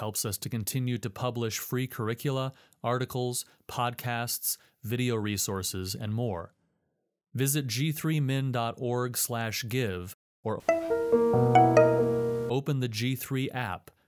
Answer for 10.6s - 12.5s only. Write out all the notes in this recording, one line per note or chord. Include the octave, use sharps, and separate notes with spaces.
E4 E5
A#4
A#3
B2
E4 F#5
A#4 D#5
A#3